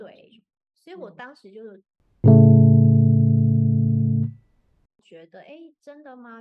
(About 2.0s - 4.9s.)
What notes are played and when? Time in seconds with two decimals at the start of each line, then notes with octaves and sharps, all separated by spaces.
2.24 A2 C#3 A3